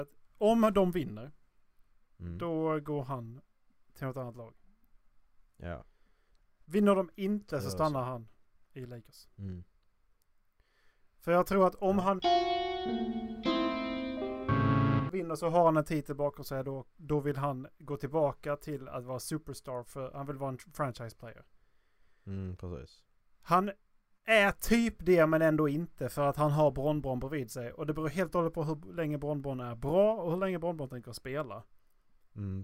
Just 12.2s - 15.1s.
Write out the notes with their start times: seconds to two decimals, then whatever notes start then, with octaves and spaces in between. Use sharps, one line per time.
12.24 F4 F#4 F5 G#5
12.86 A3 A#3
13.45 C4 D#4 E4 C5
14.17 G4 D#5
14.49 G#1 A2 C#3 C#6 G6